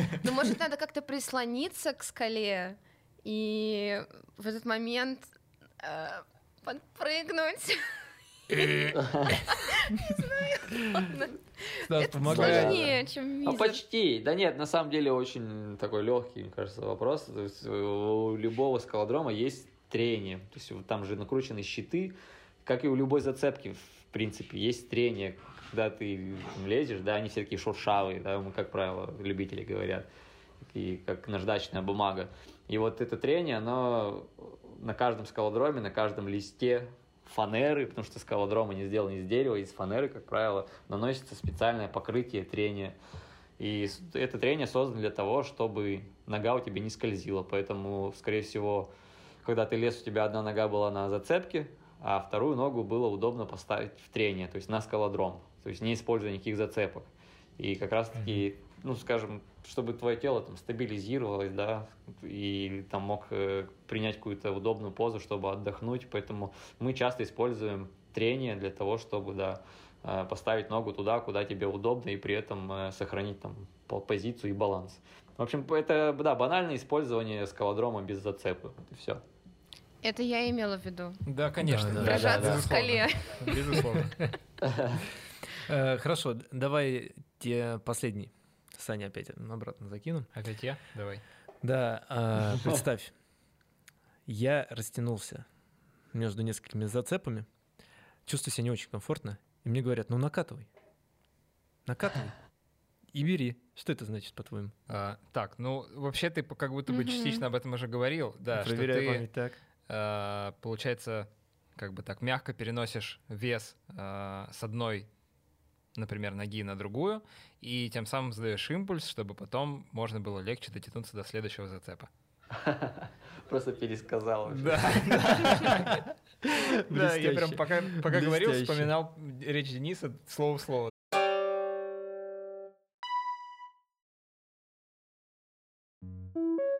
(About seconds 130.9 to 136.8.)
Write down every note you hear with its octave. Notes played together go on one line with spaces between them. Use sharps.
G3 C#5 D5 G5
B5
F#2
E4
C#5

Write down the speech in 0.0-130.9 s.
Ну, может, надо как-то прислониться к скале и в этот момент э, подпрыгнуть. Стас, Это помогай. сложнее, чем А мизер. почти. Да нет, на самом деле очень такой легкий, мне кажется, вопрос. То есть у любого скалодрома есть трение. То есть вот там же накручены щиты, как и у любой зацепки, в принципе, есть трение. Когда ты лезешь, да, они все такие шуршавые, да, мы, как правило, любители говорят, такие, как наждачная бумага. И вот это трение, оно на каждом скалодроме, на каждом листе фанеры, потому что скалодромы не сделаны из дерева, из фанеры, как правило, наносится специальное покрытие трения. И это трение создано для того, чтобы нога у тебя не скользила. Поэтому, скорее всего, когда ты лез, у тебя одна нога была на зацепке, а вторую ногу было удобно поставить в трение, то есть на скалодром, то есть не используя никаких зацепок. И как раз-таки, ну, скажем, чтобы твое тело там стабилизировалось, да, и там мог э, принять какую-то удобную позу, чтобы отдохнуть. Поэтому мы часто используем трение для того, чтобы, да, э, поставить ногу туда, куда тебе удобно, и при этом э, сохранить там по- позицию и баланс. В общем, это, да, банальное использование скалодрома без зацепы. Вот и все. Это я имела в виду. Да, конечно. Да, да, Прижаться да, к скале. Безусловно. Э, Хорошо, давай тебе последний. Саня опять обратно закину. Опять я? Давай. Да, а, представь, я растянулся между несколькими зацепами, чувствую себя не очень комфортно, и мне говорят, ну накатывай, накатывай и бери. Что это значит, по-твоему? А, так, ну, вообще ты как будто бы частично об этом уже говорил. Да, что Проверяю ты, память так. а, получается, как бы так мягко переносишь вес а, с одной, например, ноги на другую, и тем самым задаешь импульс, чтобы потом можно было легче дотянуться до следующего зацепа. Просто пересказал. Да, да, я прям пока, пока говорил, вспоминал речь Дениса слово в слово.